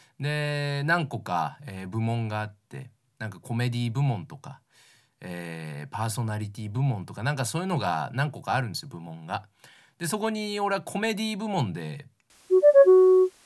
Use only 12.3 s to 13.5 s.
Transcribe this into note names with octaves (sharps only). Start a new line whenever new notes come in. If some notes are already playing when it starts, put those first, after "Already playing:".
F#4
D5
C#5
F#4